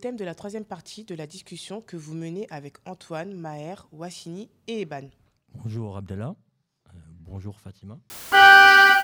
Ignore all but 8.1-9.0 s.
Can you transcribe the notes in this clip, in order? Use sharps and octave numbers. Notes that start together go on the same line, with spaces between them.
G4 G5 F#6